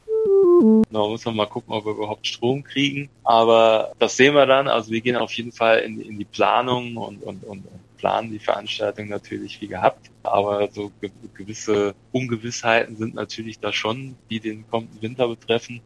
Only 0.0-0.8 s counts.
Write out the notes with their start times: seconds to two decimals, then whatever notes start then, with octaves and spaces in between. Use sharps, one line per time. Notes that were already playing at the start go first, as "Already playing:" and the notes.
0.09 A4
0.27 G4
0.44 F4
0.62 A3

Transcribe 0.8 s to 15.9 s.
Da muss man mal gucken, ob wir überhaupt Strom kriegen. Aber das sehen wir dann. Also wir gehen auf jeden Fall in, in die Planung und, und, und planen die Veranstaltung natürlich wie gehabt. Aber so gewisse Ungewissheiten sind natürlich da schon, die den kommenden Winter betreffen.